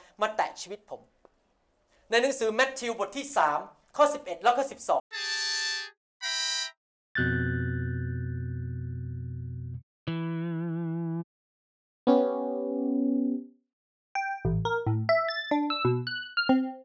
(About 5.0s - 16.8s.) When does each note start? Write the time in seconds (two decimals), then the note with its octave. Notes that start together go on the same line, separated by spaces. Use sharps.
5.14 G4 G#4 A5
6.23 E5 G5 A#5 B5
7.15 F2 B2 F#6 G6 A6
10.08 E3
12.07 B3 C#4 G4
14.15 G5
14.45 A1
14.65 A#4
14.87 A2
15.09 E5
15.28 A6
15.51 D4
15.70 E6
15.85 B2
16.07 F#6
16.37 F6
16.49 C4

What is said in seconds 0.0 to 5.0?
มาแตะชีวิตผม ในหนังสือแมทธิวบทที่ 3 ข้อ 11 แล้วก็